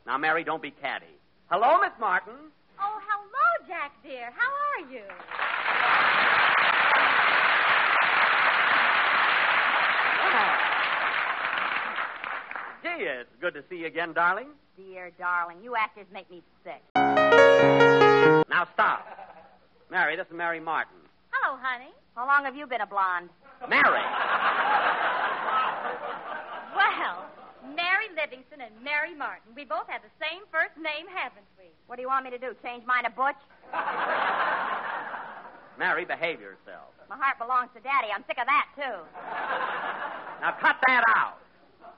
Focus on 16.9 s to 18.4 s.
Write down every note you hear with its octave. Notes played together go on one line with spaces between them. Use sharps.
C#2 C#3 F#5
D#5
A#4
C#5
C#2 C#3 A#4
A#4
G#4
D#3 A#4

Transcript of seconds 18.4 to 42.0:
Now stop. Mary, this is Mary Martin. Hello, honey. How long have you been a blonde? Mary! Well, Mary Livingstone and Mary Martin. We both have the same first name, haven't we? What do you want me to do? Change mine to Butch? Mary, behave yourself. My heart belongs to Daddy. I'm sick of that, too. Now cut that out.